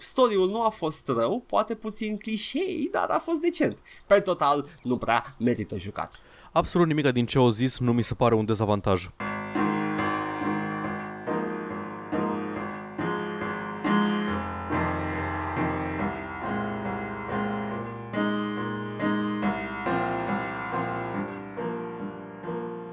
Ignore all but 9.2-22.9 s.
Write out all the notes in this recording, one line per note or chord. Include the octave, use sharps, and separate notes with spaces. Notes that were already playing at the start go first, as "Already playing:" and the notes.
Already playing: G#1
G#2 D#3
G#1
G#2 D#3
G#1
G#2 F3 A#3 D#4
G#1
G#2 F3 A#3 D#4
G#1
G#2 F3 G#3
G#1
G#2 F3 G#3
F1
F2 C3 D#3
F1
F2 C3 D#3
C2
A#2 G#3 C4 F4
C2
A#2 G#3 C4 F4
A#2
G#3 D#4
A#2
G#3 D#4
C2
A#2 F3 C4 F4
C2
A#2 F3 C4 F4
G2
F3 A#3
G2
F3 A#3